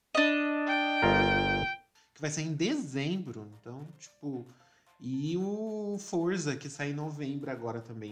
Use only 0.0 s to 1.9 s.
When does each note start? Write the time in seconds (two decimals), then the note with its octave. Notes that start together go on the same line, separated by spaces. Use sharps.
0.15 D4 D#5
0.67 G5
1.02 G1 F4 A#4